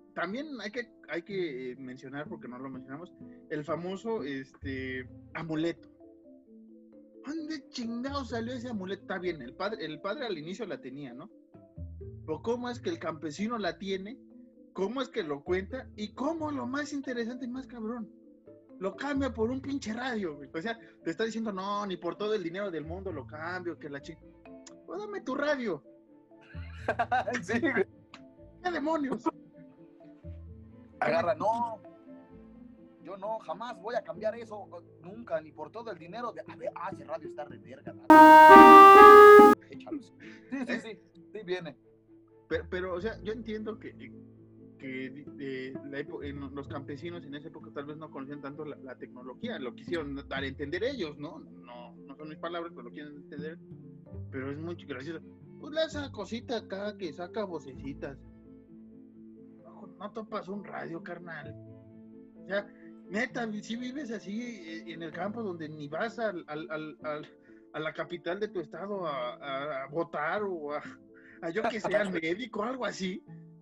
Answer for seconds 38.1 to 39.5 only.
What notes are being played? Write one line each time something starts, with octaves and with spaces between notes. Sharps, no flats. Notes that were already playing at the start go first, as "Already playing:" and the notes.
Already playing: D#4
G4
G#4